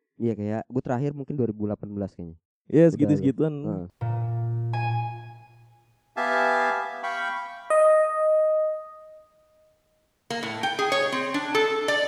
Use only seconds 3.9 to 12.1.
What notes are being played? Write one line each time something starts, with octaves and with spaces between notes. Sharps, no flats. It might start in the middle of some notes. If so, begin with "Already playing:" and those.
A#2
G#5
B3 G4 E5 F5 G#5 A5
F5 G5 B5 C#6
D#5
A#3
A2
G5
G#4
C#5
C4
D4
A4
D5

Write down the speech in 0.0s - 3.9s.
Iya kayak gue terakhir mungkin 2018 kayaknya. Ya Udah, segitu-segituan Heeh.